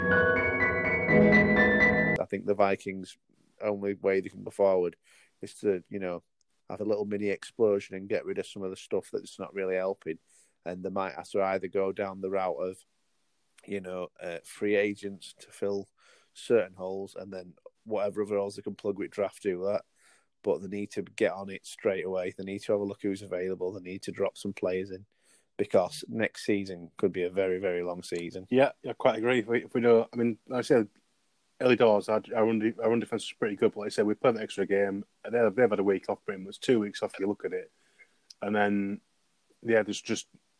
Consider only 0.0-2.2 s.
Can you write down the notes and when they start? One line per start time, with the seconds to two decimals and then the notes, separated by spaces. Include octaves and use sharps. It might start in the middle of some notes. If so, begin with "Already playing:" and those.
Already playing: F#2 E3 B3 C#6 G#6
0.11 F#6
0.36 C#7
0.60 B6
0.85 C#7
1.08 A1 A2 E3 G#3 B3 B6
1.32 B6
1.56 A6
1.80 B6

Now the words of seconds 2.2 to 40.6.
I think the Vikings' only way they can go forward is to you know have a little mini explosion and get rid of some of the stuff that's not really helping. And they might have to either go down the route of, you know, uh, free agents to fill certain holes, and then whatever other holes they can plug with draft do that. But they need to get on it straight away. They need to have a look who's available. They need to drop some players in because next season could be a very, very long season. Yeah, I quite agree. If we, if we do, I mean, like I said, early doors, our, our, run, our run defense was pretty good. But like I said, we played an extra game. and They've, they've had a week off, pretty much two weeks off. If you look at it, and then yeah, there's just